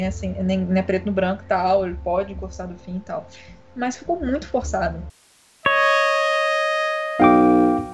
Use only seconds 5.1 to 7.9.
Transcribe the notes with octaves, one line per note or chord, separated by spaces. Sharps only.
C#5 D#5
B1 F5 G5 D6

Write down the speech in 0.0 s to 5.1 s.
é assim, nem, nem é preto no branco e tal, ele pode gostar do fim e tal. Mas ficou muito forçado,